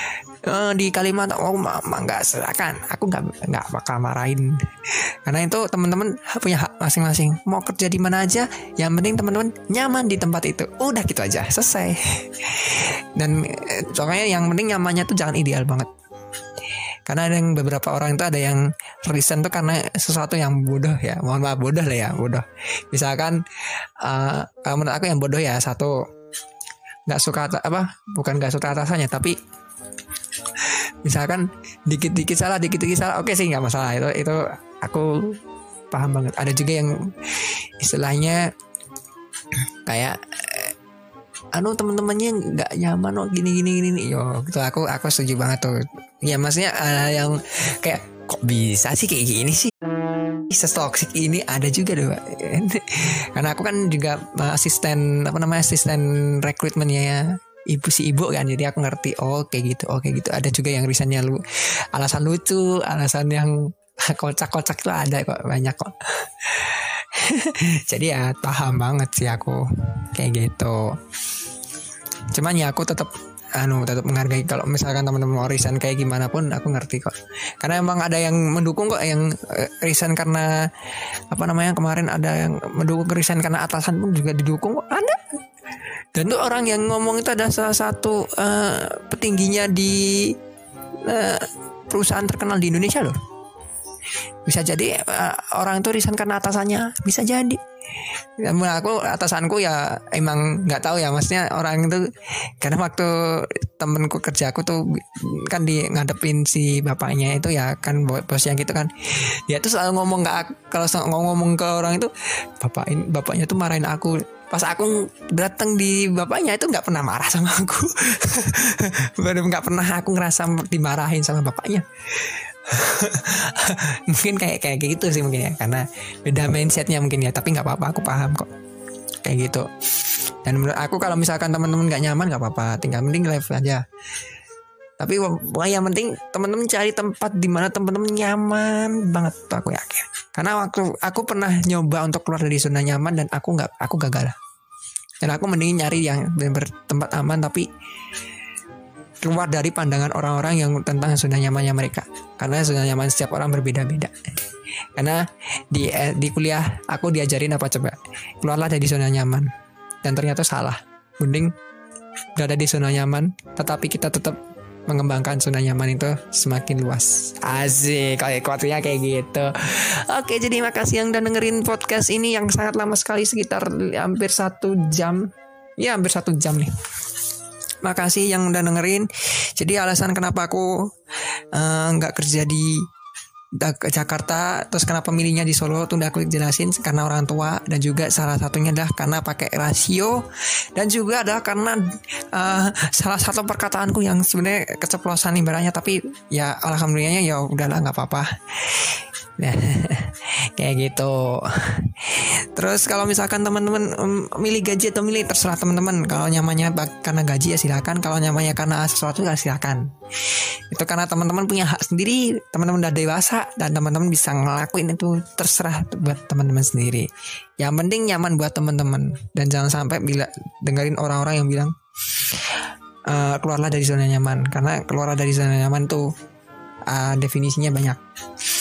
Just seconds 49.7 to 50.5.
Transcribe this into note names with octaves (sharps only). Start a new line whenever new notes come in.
E3 D#4
D#4